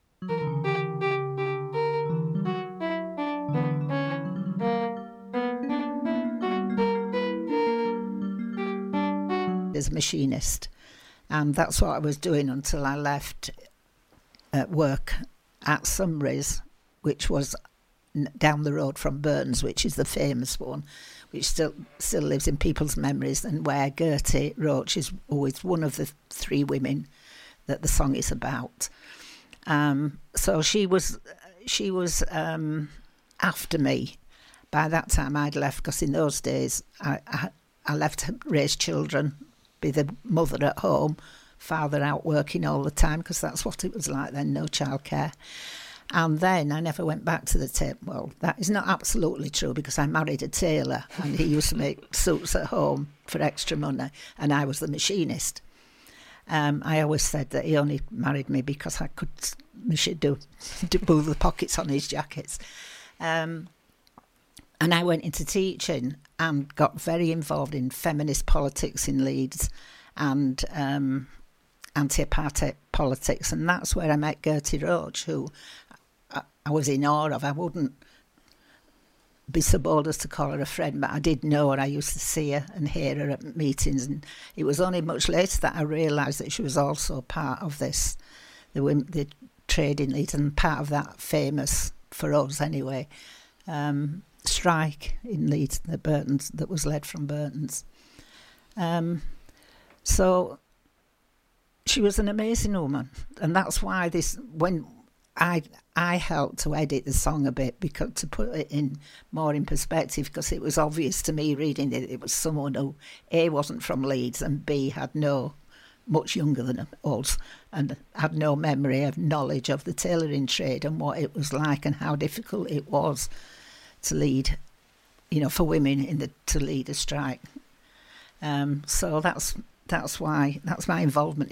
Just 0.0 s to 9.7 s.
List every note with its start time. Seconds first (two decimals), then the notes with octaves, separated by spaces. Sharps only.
0.22 F#3
0.29 E3 A#4
0.41 D3
0.47 C#3
0.65 G4
1.01 G4
1.37 D3 G4
1.73 D3 A#4
2.05 D3
2.10 E3
2.35 G3
2.45 F#3 F#4
2.81 E4
3.18 D4
3.48 D3
3.53 E3 B3
3.71 D3
3.81 E3
3.89 D3 C#4
4.07 E3
4.25 F#3
4.36 G3
4.46 F#3
4.61 G3 A#3
4.97 G3
5.33 A#3 B3
5.63 C#4
5.69 B3 D4
6.05 A#3 E4
6.15 B3
6.24 A#3
6.41 G3 F#4
6.70 A#3
6.77 G3 A#4
6.88 G3
6.95 A#3
7.13 E4 B4
7.49 D4 A#4
7.67 A#3
7.85 G3
8.22 G3
8.39 A#3
8.53 G3
8.57 A#3 G4
8.93 G3 D4
9.29 G3 F#4
9.47 F#3